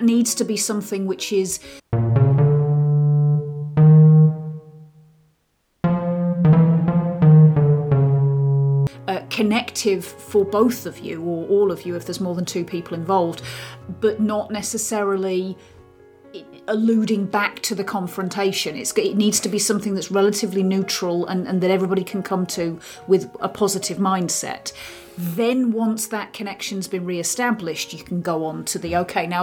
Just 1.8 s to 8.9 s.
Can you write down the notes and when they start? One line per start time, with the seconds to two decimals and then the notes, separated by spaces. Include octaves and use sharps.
1.93 A#2
2.16 C#3
2.38 D3
3.77 D#3
5.84 F3
6.45 D#3
6.53 E3
6.88 F3
7.22 D#3
7.56 D3
7.91 C#3